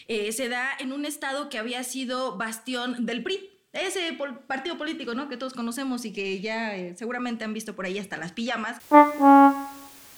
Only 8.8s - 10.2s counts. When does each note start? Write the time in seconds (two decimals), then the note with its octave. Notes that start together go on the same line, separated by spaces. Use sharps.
8.93 D4
9.21 C#4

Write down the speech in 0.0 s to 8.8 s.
eh, se da en un estado que había sido bastión del PRI. Ese partido político, ¿no? Que todos conocemos y que ya eh, seguramente han visto por ahí hasta las pijamas